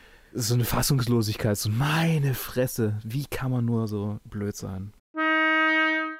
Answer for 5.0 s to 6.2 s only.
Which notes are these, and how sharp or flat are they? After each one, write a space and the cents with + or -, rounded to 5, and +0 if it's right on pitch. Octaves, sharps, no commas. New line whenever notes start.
D#4 +25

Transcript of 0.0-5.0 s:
so eine Fassungslosigkeit, so meine Fresse, wie kann man nur so blöd sein?